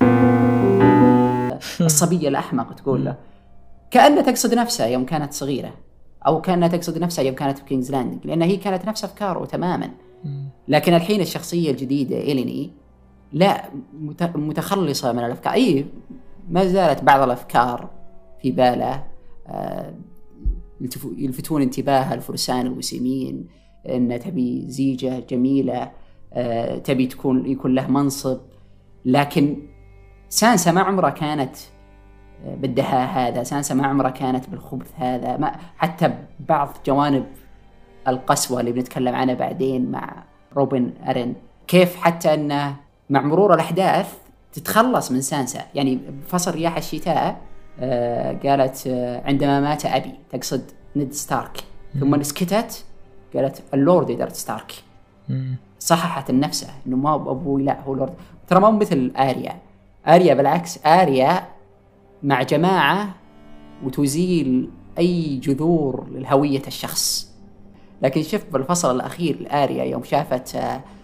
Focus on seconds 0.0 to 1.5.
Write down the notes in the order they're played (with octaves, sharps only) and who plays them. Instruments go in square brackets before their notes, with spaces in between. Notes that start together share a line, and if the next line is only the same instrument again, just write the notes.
[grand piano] A#2 [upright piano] B3
[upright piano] B3
B3
G3
[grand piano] B2 [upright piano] D4
[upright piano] B3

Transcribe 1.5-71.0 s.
الصبيه الأحمق تقول له. كانها تقصد نفسها يوم كانت صغيرة أو كانها تقصد نفسها يوم كانت في كينجز لاندنج لأن هي كانت نفس أفكاره تماما. لكن الحين الشخصية الجديدة إليني لا ما تخلصت من الأفكار. أي ما زالت بعض الأفكار في باله آه، يلفتون انتباه الفرسان الوسيمين أن تبي زيجة جميلة آه، تبي تكون يكون له منصب. لكن سانسا ما عمرها كانت آه، بالدهاء هذا سانسا ما عمرها كانت بالخبث هذا. ما حتى بعض جوانب القسوة اللي بنتكلم عنها بعدين مع روبن أرن كيف حتى أنه مع مرور الأحداث تتخلص من سانسا. يعني بفصل رياح الشتاء آه قالت آه عندما مات أبي تقصد ند ستارك. ثم سكتت قالت اللورد إدارد ستارك. صححت لنفسها إنه ما أبوي لا هو لورد. ترى ما هو مثل آريا. آريا بالعكس آريا مع جماعة وتزيل أي جذور لهويه الشخص. لكن شوف بالفصل الأخير آريا يوم شافت آه